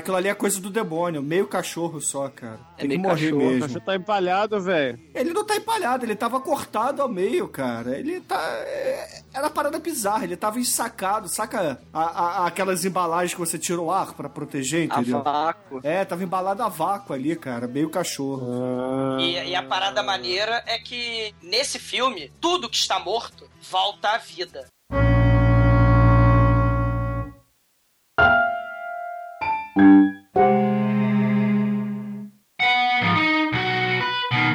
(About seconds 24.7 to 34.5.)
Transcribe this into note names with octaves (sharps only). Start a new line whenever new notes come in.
A#1 C#4
E5 F5 G5 F6
A5 D7
G2 G5 G#6
C3 G#3 G4 C5 F#5
B4 F#5
G#2 F3
D#4
B1 F#4
B4
B2 D#3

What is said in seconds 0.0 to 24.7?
Aquilo ali é coisa do demônio. Meio cachorro só, cara. É que meio morrer cachorro, mesmo. Você tá empalhado, velho. Ele não tá empalhado, ele tava cortado ao meio, cara. Ele tá. é, Era parada bizarra, ele tava ensacado, saca a- a- aquelas embalagens que você tira o ar pra proteger, A entendeu? vácuo. É, tava embalado a vácuo ali, cara, meio cachorro. E, e a parada maneira é que nesse filme, tudo que está morto volta à vida.